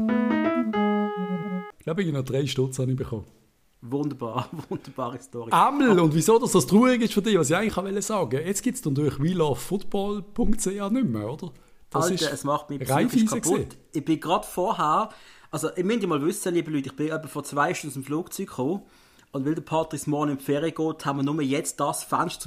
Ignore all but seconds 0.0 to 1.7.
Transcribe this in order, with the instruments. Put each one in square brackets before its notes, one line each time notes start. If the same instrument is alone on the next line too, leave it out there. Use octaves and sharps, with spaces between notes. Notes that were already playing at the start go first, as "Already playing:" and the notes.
Already playing: [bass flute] A3
[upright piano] B3
D#4
E4
[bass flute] B3
A3
[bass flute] G#3 [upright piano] G#4
[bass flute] F#3
F#3
E3
G#3
F#3